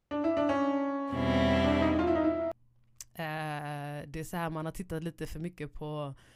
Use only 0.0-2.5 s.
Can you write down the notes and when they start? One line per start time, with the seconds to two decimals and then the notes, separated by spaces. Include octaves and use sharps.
0.11 D4
0.24 E4
0.37 D4
0.49 C#4
1.13 E2 B2 G3 C4 E4
1.64 D4
1.81 D#4
1.99 F4
2.07 E4
2.15 D#4
2.24 E4